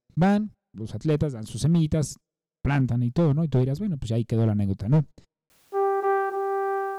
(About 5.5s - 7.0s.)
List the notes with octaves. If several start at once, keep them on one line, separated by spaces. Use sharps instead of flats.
G4
G4
G4